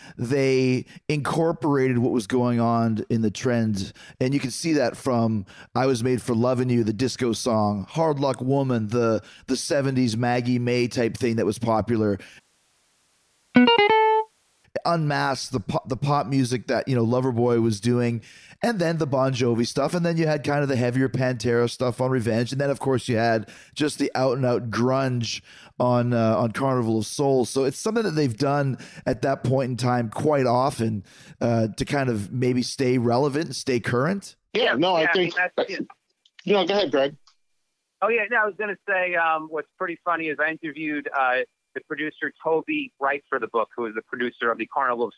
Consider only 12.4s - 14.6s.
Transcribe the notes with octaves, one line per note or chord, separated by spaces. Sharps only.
B3
A#4
G#4
A4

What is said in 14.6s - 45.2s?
Unmasked, the pop, the pop music that, you know, Loverboy was doing, and then the Bon Jovi stuff. And then you had kind of the heavier Pantera stuff on Revenge. And then, of course, you had just the out and out grunge on, uh, on Carnival Carnival of Souls. So it's something that they've done at that point in time quite often uh, to kind of maybe stay relevant and stay current. Yeah, no, Yeah, I I think. mean, that's it. you know, go ahead, Greg. Oh yeah, no, I was going to say um, what's pretty funny is I interviewed uh, the producer Toby Wright for the book, who is the producer of the Carnival of